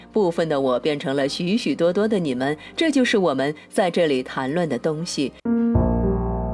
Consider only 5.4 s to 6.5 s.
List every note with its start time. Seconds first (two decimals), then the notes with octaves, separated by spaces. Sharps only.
5.45 A#3
5.74 A#1
6.03 G3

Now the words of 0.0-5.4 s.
部分的我变成了许许多多的你们，这就是我们在这里谈论的东西。